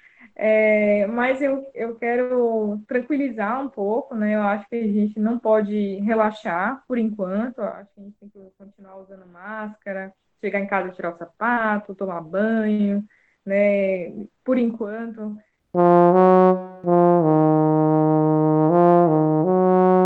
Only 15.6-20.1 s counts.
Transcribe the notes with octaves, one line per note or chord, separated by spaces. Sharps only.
F3
F#3
F3
D#3
F3
D#3
F#3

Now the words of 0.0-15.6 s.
É, mas eu, eu quero tranquilizar um pouco, né? Eu acho que a gente não pode relaxar por enquanto. Acho que a gente tem que continuar usando máscara, chegar em casa tirar o sapato, tomar banho, né? Por enquanto,